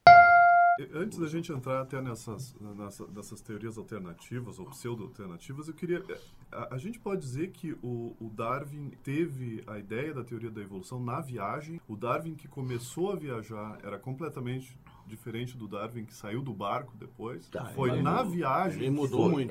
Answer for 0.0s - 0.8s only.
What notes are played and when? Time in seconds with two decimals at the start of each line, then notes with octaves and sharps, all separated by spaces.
0.07 F5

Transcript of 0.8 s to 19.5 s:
Antes da gente entrar até nessas, nessa, nessas teorias alternativas ou pseudo-alternativas, eu queria. A, a, gente pode dizer que o, o Darwin teve a ideia da teoria da evolução na viagem. O Darwin que começou a viajar era completamente diferente do Darwin que saiu do barco depois. Tá, foi na viagem. Ele mudou foi, muito.